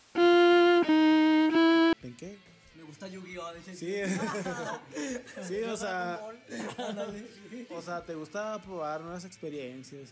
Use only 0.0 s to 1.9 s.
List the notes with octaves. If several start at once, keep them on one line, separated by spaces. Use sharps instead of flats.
F4
D#4
E4